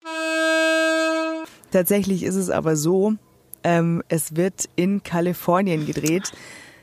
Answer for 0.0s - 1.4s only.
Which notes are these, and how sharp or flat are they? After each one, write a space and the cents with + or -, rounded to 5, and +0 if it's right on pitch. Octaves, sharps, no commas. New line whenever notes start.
E4 -45